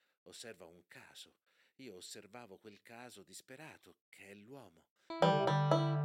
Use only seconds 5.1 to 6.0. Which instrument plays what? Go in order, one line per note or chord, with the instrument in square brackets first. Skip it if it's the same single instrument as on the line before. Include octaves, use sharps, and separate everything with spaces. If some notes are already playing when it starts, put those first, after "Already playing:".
Already playing: [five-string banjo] E4
[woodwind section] E3 [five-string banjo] G3
[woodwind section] D3
C3
[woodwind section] D3 [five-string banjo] G3
[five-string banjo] E4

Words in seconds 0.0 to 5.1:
osserva un caso. Io osservavo quel caso disperato, che è l'uomo,